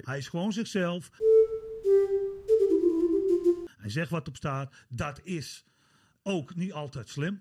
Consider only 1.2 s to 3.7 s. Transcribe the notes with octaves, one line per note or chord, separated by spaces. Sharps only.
A4
G4
A4
G4
E4
F4
E4
F4
G4
F4
F4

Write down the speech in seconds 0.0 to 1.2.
Hij is gewoon zichzelf.